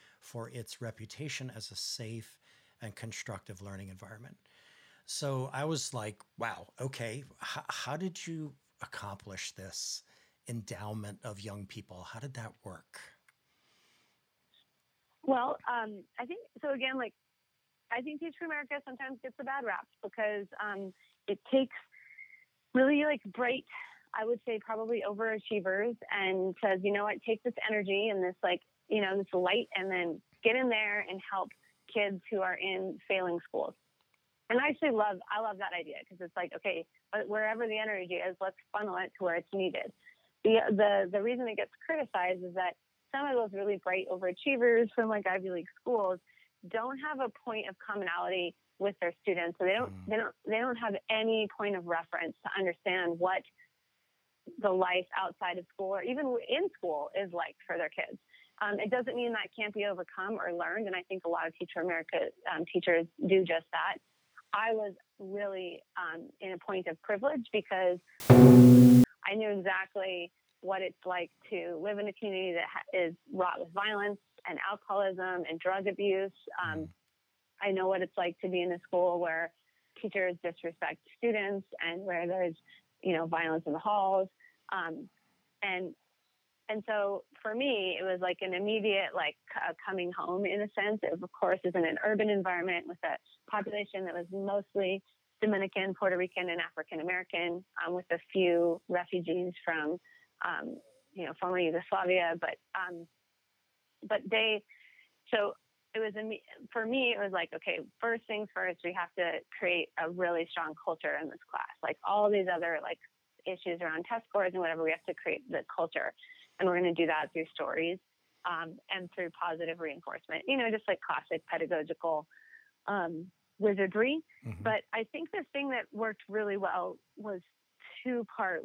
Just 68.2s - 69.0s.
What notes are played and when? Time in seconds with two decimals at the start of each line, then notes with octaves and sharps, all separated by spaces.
68.30 B2
68.41 C3